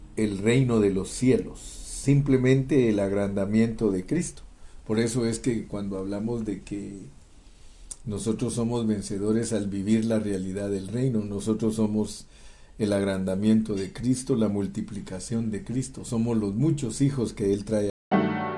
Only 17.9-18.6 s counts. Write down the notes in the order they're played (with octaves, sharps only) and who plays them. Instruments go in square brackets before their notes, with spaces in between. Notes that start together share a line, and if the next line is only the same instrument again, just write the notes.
[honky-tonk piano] G2 D#3 F#3 A3 F#5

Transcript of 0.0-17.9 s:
el reino de los cielos simplemente el agrandamiento de Cristo. Por eso es que cuando hablamos de que nosotros somos vencedores al vivir la realidad del reino, nosotros somos el agrandamiento de Cristo, la multiplicación de Cristo, somos los muchos hijos que Él trae